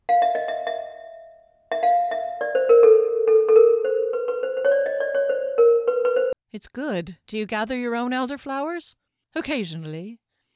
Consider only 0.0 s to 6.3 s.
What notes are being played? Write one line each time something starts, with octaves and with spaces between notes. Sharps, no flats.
F5
E5
D#5
E5
E5
E5
F5
E5
D5
C5
A#4
A4
A4
A4
A#4
C5
B4
B4
C5
C5
C#5
D5
D#5
D5
C#5
C5
A#4
B4
B4
C5